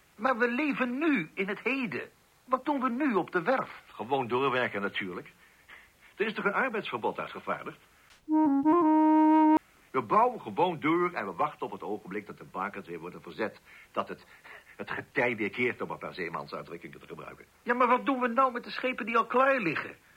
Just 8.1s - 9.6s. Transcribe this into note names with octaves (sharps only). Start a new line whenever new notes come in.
D#4
C#4
D#4
F4
D#4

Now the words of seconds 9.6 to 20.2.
We bouwen gewoon door en we wachten op het ogenblik dat de bakens weer worden verzet. Dat het, het getij weer keert, om een paar zeemansuitdrukkingen te gebruiken. Ja, maar wat doen we nou met de schepen die al klaar liggen?